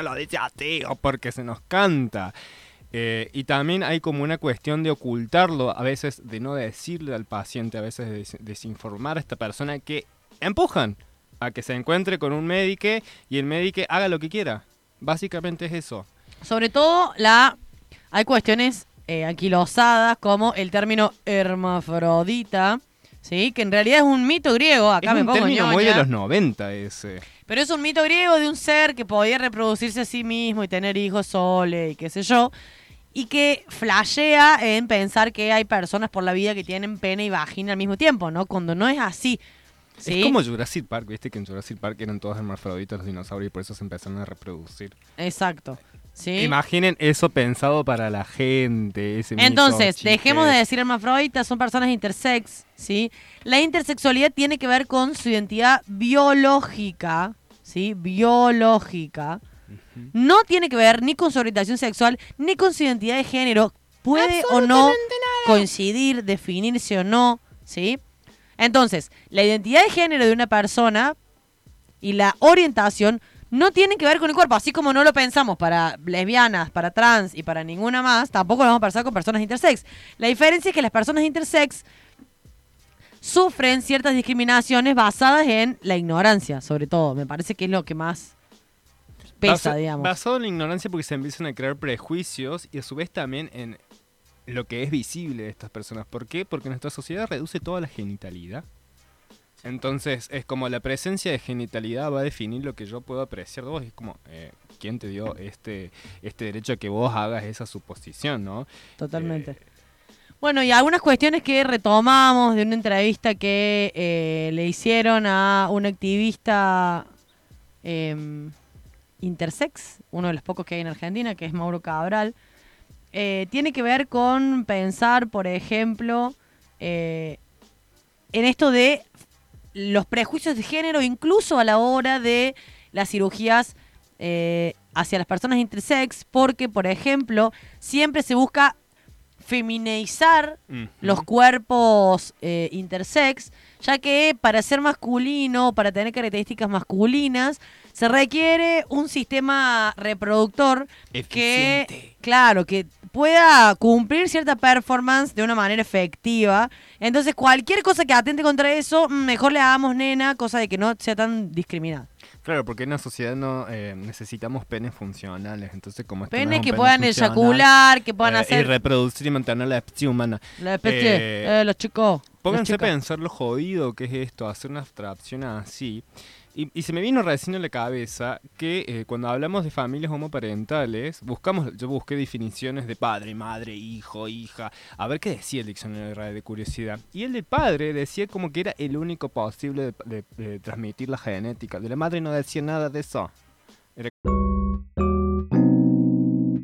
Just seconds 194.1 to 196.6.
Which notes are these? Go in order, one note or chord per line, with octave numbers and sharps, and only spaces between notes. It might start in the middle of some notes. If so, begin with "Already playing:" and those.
G#1 C#2 G3 C#6
D#2 G3 F#4 D6
C3 F#3 B3 C4 D#4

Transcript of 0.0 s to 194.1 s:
lo dice a ti o porque se nos canta. Eh, y también hay como una cuestión de ocultarlo, a veces de no decirle al paciente, a veces de des- desinformar a esta persona que empujan a que se encuentre con un médico y el médico haga lo que quiera. Básicamente es eso. Sobre todo la hay cuestiones eh, anquilosadas como el término hermafrodita, ¿sí? que en realidad es un mito griego, acá es me un pongo término muy de los 90 ese. Pero es un mito griego de un ser que podía reproducirse a sí mismo y tener hijos sole y qué sé yo. Y que flashea en pensar que hay personas por la vida que tienen pene y vagina al mismo tiempo, ¿no? Cuando no es así. ¿sí? Es como Jurassic Park, viste que en Jurassic Park eran todos hermafroditas los dinosaurios y por eso se empezaron a reproducir. Exacto. ¿Sí? Imaginen eso pensado para la gente. Ese Entonces, dejemos de decir hermafroditas, son personas intersex, ¿sí? La intersexualidad tiene que ver con su identidad biológica, ¿sí? Biológica. No tiene que ver ni con su orientación sexual, ni con su identidad de género. Puede o no coincidir, definirse o no, ¿sí? Entonces, la identidad de género de una persona y la orientación no tienen que ver con el cuerpo, así como no lo pensamos para lesbianas, para trans y para ninguna más, tampoco lo vamos a pensar con personas intersex. La diferencia es que las personas intersex sufren ciertas discriminaciones basadas en la ignorancia, sobre todo. Me parece que es lo que más pesa, digamos. Basado en la ignorancia porque se empiezan a crear prejuicios y a su vez también en lo que es visible de estas personas. ¿Por qué? Porque nuestra sociedad reduce toda la genitalidad Entonces, es como la presencia de genitalidad va a definir lo que yo puedo apreciar de vos. Es como, eh, ¿quién te dio este, este derecho a que vos hagas esa suposición, no? Totalmente. Eh, Bueno, y algunas cuestiones que retomamos de una entrevista que eh, le hicieron a un activista em, intersex, uno de los pocos que hay en Argentina, que es Mauro Cabral, eh, tiene que ver con pensar, por ejemplo, eh, en esto de los prejuicios de género, incluso a la hora de las cirugías eh, hacia las personas intersex, porque, por ejemplo, siempre se busca feminizar los cuerpos eh, intersex, ya que para ser masculino, para tener características masculinas, se requiere un sistema reproductor que, claro, que pueda cumplir cierta performance de una manera efectiva. Entonces, cualquier cosa que atente contra eso, mejor le hagamos nena, cosa de que no sea tan discriminada. Claro, porque en una sociedad no eh, necesitamos penes funcionales. Entonces, como esto no es Penes que pene puedan eyacular, que puedan eh, Y hacer reproducir y mantener la especie humana. la especie, eh, eh, los chicos. Pónganse a pensar lo jodido que es esto, hacer una abstracción así. Y, y se me vino recién en la cabeza que eh, cuando hablamos de familias homoparentales, buscamos, yo busqué definiciones de padre, madre, hijo, hija, a ver qué decía el diccionario de de curiosidad. Y el de padre decía como que era el único posible de, de- de transmitir la genética. De la madre no decía nada de eso. Era